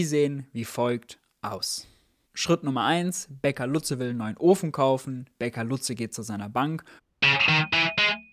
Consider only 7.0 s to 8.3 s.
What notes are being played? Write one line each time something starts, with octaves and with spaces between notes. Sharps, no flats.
C#3
D#3
E3
G#3